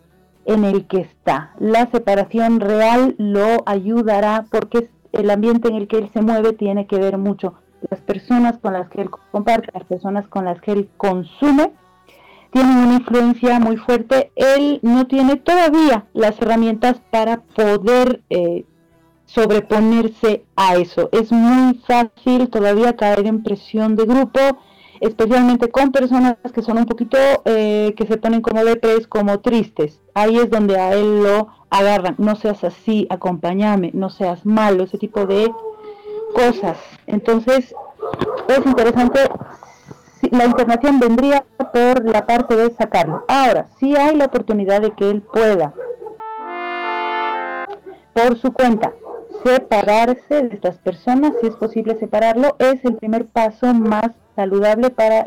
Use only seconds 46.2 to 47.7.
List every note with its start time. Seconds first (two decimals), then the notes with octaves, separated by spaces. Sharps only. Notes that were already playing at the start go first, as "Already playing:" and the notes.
Already playing: A4
46.39 B3 D4 F4
46.85 A4
47.31 G#3 C4 F4